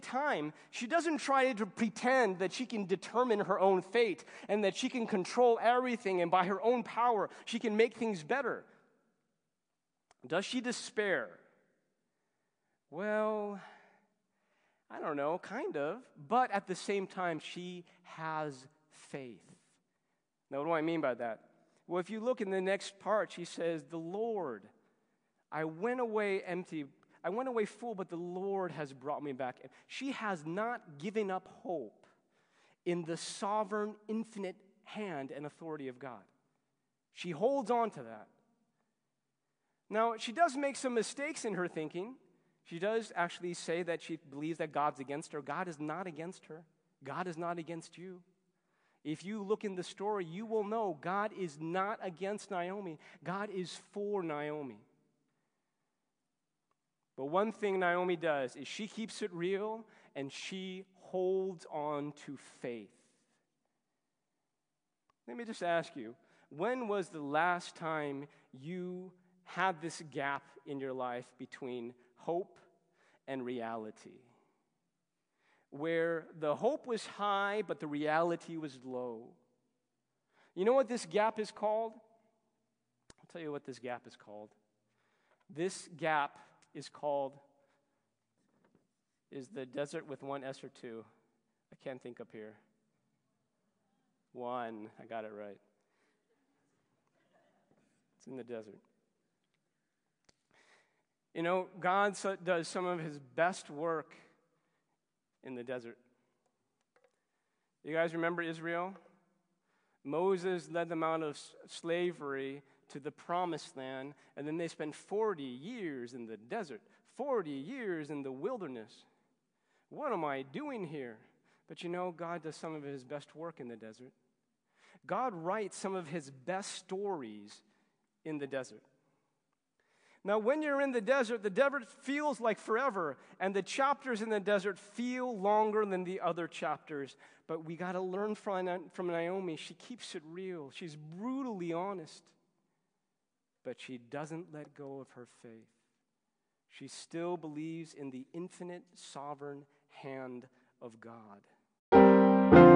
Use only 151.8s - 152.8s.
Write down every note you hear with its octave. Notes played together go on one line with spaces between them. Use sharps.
G3 C4 G4 A#4
D3 F3 C4 F4 C5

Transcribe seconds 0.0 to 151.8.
time, she doesn't try to pretend that she can determine her own fate and that she can control everything and by her own power she can make things better. Does she despair? Well, I don't know, kind of. But at the same time, she has faith. Now, what do I mean by that? Well, if you look in the next part, she says, The Lord, I went away empty. I went away full, but the Lord has brought me back. She has not given up hope in the sovereign, infinite hand and authority of God. She holds on to that. Now, she does make some mistakes in her thinking. She does actually say that she believes that God's against her. God is not against her, God is not against you. If you look in the story, you will know God is not against Naomi, God is for Naomi. But one thing Naomi does is she keeps it real and she holds on to faith. Let me just ask you when was the last time you had this gap in your life between hope and reality? Where the hope was high, but the reality was low. You know what this gap is called? I'll tell you what this gap is called. This gap is called is the desert with one S or two? I can't think up here. One. I got it right. It's in the desert. You know, God does some of his best work in the desert. You guys remember Israel? Moses led them out of slavery to the promised land, and then they spent 40 years in the desert, 40 years in the wilderness. What am I doing here? But you know, God does some of his best work in the desert. God writes some of his best stories in the desert. Now, when you're in the desert, the desert feels like forever, and the chapters in the desert feel longer than the other chapters. But we got to learn from, from Naomi. She keeps it real, she's brutally honest but she doesn't let go of her faith. She still believes in the infinite sovereign hand of God.